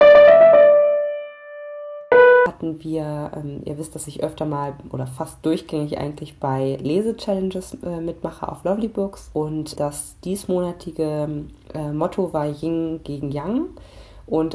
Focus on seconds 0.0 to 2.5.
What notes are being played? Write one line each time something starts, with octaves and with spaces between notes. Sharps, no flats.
D5
D5
E5
E5
D5
B4